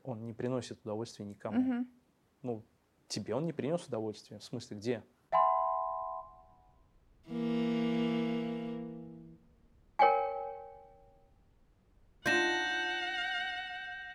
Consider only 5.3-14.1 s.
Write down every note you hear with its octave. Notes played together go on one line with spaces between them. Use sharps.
E5 F#5 G#5 B5 C6
E3 A#3
A#4 C#5 G5 G#5
D4 D#4 F4 F#5 G6 A#6 E7